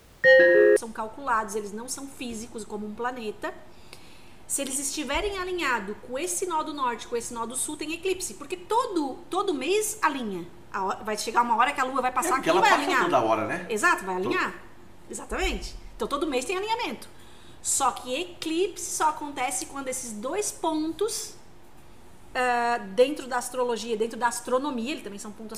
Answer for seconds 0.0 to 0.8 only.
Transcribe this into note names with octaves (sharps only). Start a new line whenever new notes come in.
C5 A#6
F4 G#6
G#4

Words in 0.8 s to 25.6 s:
são calculados, eles não são físicos como um planeta. Se eles estiverem alinhados com esse nó do norte, com esse nó do sul, tem eclipse, porque todo todo mês alinha. Hora- vai chegar uma hora que a lua vai É, passar porque aqui e ela vai alinhar. toda hora, né? Exato, vai alinhar. Exatamente. Então todo mês tem alinhamento. Só que eclipse só acontece quando esses dois pontos ah, dentro da astrologia, dentro da astronomia, eles também são pontos